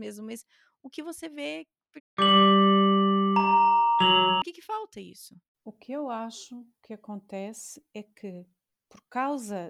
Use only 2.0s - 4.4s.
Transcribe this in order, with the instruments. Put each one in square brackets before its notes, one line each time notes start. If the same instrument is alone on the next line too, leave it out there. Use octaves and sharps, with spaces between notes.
[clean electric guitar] G3 [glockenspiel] D6 F#7
[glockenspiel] A#5
[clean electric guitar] F#3 [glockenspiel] F7 F#7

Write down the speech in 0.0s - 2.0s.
mesmo, mas o que você vê, por